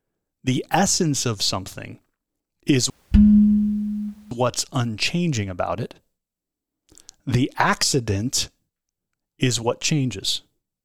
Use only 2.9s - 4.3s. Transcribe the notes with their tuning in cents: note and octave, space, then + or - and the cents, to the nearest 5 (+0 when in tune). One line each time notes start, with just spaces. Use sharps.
G#3 +10